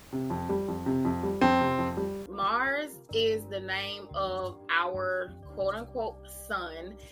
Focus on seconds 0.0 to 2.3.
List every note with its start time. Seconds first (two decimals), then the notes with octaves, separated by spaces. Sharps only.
0.13 C3
0.30 F2
0.49 G3
0.68 F2
0.86 C3
1.05 F2
1.23 G3
1.41 F2 C4
1.61 C3
1.79 F2
1.97 G3